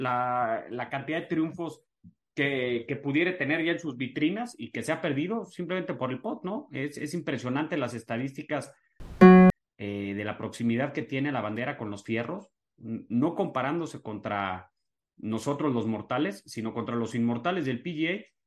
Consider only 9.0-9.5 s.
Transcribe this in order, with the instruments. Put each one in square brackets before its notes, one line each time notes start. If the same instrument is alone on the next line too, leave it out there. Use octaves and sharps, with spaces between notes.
[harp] F#3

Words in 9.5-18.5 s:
eh, de la proximidad que tiene la bandera con los fierros, no comparándose contra nosotros los mortales, sino contra los inmortales del PGA.